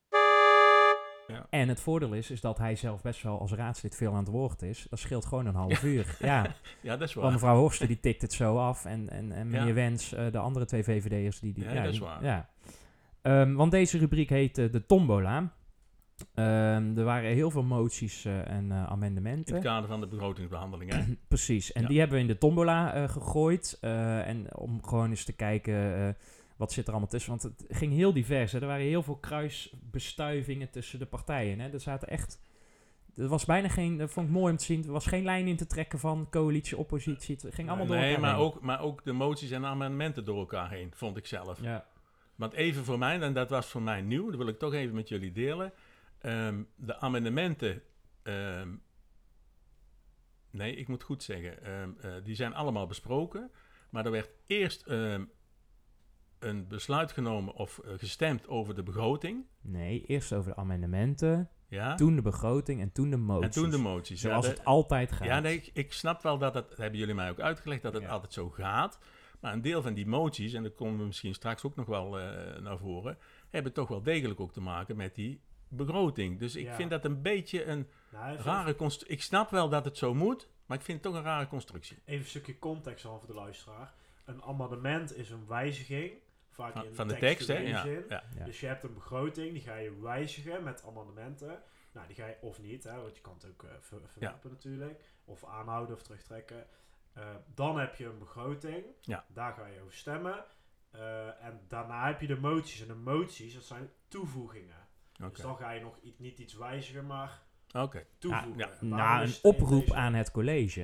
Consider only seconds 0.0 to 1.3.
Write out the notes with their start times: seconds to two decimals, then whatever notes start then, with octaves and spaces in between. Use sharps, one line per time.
0.13 G#4 D5